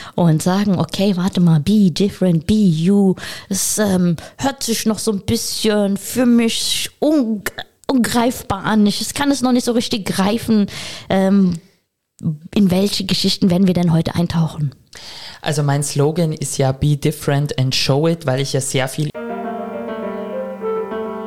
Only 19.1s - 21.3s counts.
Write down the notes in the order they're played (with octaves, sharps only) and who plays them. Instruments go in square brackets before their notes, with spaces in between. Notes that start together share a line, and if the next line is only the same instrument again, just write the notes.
[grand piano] A#3 [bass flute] D#5
[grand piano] G3 [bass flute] F5
[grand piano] A3 [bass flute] F5
[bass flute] D#5
[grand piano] A#3 [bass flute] D5
[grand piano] A3
[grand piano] G3 [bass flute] D#5
[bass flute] D#5
C5
[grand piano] G3 [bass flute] A4
[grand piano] G3
A3
G3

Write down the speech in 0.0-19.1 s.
und sagen, okay, warte mal, be different, be you, es ähm, hört sich noch so ein bisschen für mich un ungreifbar an. Ich kann es noch nicht so richtig greifen. Ähm, in welche Geschichten werden wir denn heute eintauchen? Also mein Slogan ist ja Be Different and Show It, weil ich ja sehr viel